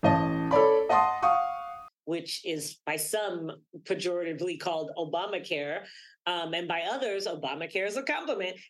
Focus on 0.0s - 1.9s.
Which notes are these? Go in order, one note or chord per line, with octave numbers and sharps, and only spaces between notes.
A1 D#5 A5
A4 C#5 D5 B5
D#5 F#5 A5 C6 D#6
F5 F#5 C#6 D#6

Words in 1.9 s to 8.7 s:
which is by some pejoratively called Obamacare, um, and by others, Obamacare is a compliment,